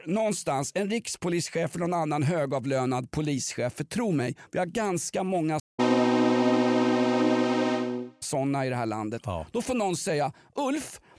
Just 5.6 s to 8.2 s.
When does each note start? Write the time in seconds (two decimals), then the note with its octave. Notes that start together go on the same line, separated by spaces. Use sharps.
5.79 B2 C4 D#4